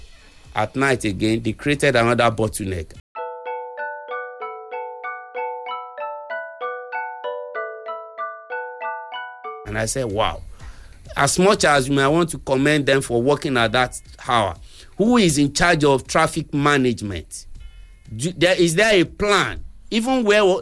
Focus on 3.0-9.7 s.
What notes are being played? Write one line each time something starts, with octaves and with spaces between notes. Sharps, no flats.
B4 E5 A5 E6
B4 F#5 A5
D5 A5 F#6
B4 F#5 D6 F#6
A4 F#5 B5 E6
B4 F#5 A5
F#5 D6 F#6
B4 F#5 A5
F#5 B5 E6
D5 A5 E6
E5 B5 F#6
B4 F#5 D6 F#6
F#5 A5 F#6
B4 D5 B5
A4 E5 D6 F#6
E5 B5 E6
E5 D6 F#6
B4 F#5 A5 F#6
E5 A5 D6 F#6
F#5 B5 F#6
A4 F#5 D6